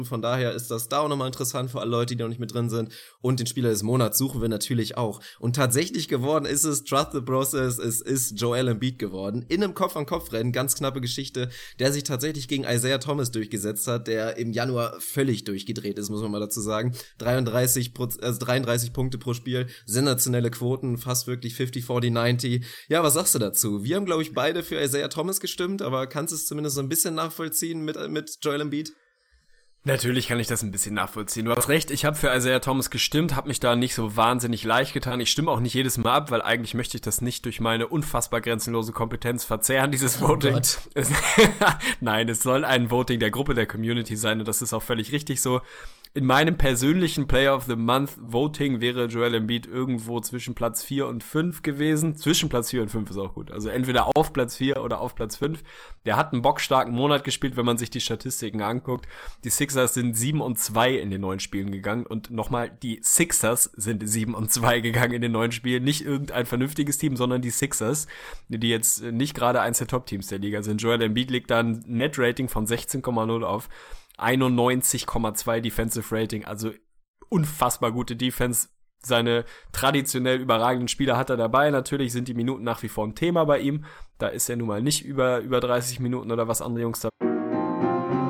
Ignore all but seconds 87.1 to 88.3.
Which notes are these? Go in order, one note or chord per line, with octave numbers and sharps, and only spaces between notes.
A#2 F#3 A#3 D#4 F#4
F3 C4 D#4
C3 F#3 C4 F4
C#3 F#3 C4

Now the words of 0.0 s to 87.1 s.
Von daher ist das da auch nochmal interessant für alle Leute, die noch nicht mit drin sind. Und den Spieler des Monats suchen wir natürlich auch. Und tatsächlich geworden ist es Trust the Process. Es ist Joel Embiid geworden. In einem Kopf-an-Kopf-Rennen, ganz knappe Geschichte, der sich tatsächlich gegen Isaiah Thomas durchgesetzt hat, der im Januar völlig durchgedreht ist, muss man mal dazu sagen. 33, also 33 Punkte pro Spiel, sensationelle Quoten, fast wirklich 50, 40, 90. Ja, was sagst du dazu? Wir haben, glaube ich, beide für Isaiah Thomas gestimmt, aber kannst du es zumindest so ein bisschen nachvollziehen mit, mit Joel Embiid? Natürlich kann ich das ein bisschen nachvollziehen. Du hast recht, ich habe für Isaiah Thomas gestimmt, habe mich da nicht so wahnsinnig leicht getan. Ich stimme auch nicht jedes Mal ab, weil eigentlich möchte ich das nicht durch meine unfassbar grenzenlose Kompetenz verzehren, dieses oh Voting. Nein, es soll ein Voting der Gruppe der Community sein und das ist auch völlig richtig so in meinem persönlichen Player of the Month Voting wäre Joel Embiid irgendwo zwischen Platz 4 und 5 gewesen. Zwischen Platz 4 und 5 ist auch gut. Also entweder auf Platz 4 oder auf Platz 5. Der hat einen bockstarken Monat gespielt, wenn man sich die Statistiken anguckt. Die Sixers sind 7 und 2 in den neuen Spielen gegangen und nochmal, die Sixers sind 7 und 2 gegangen in den neuen Spielen. Nicht irgendein vernünftiges Team, sondern die Sixers, die jetzt nicht gerade eins der Top-Teams der Liga sind. Joel Embiid legt da ein Net-Rating von 16,0 auf. 91,2 Defensive Rating, also unfassbar gute Defense. Seine traditionell überragenden Spieler hat er dabei. Natürlich sind die Minuten nach wie vor ein Thema bei ihm. Da ist er nun mal nicht über, über 30 Minuten oder was andere Jungs da